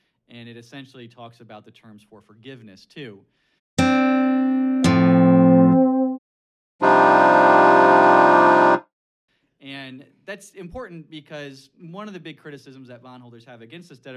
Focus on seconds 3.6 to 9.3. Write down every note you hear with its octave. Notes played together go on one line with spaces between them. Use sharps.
C4 D4
A2 F3 C4
C3 F3 G3 D4 D#4 F4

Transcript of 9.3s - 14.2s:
And that's important because one of the big criticisms that bondholders have against this debtor